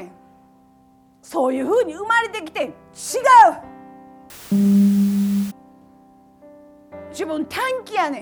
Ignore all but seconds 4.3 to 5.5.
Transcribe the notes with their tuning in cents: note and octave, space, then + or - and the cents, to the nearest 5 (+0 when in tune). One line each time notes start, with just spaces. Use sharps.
G3 +35